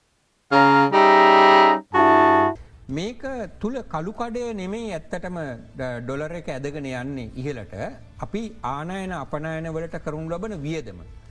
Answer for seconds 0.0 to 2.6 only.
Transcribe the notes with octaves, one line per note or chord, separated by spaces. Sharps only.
C#3 F5 A#5
G3 C#4 D#4 G#4 E5 A#5
G2 E4 F#4 G#4 A5